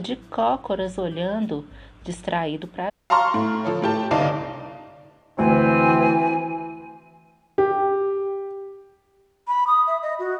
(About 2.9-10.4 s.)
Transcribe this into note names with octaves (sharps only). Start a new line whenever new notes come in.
F5 A5 A#5 C6 C#6 F6
A2
F3 A4 C#5
A2 G4 A5
G1 C2 D#4 D5 F5 A5
D2 E3 C4 G#5
G4
B5
D#6
E5
D#5
F#4